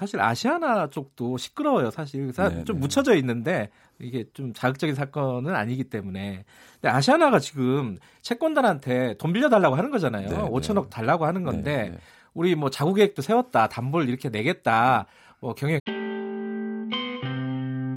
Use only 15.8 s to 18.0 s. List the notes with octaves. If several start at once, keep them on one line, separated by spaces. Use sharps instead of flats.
A3 G4
B3 C6
C3 C4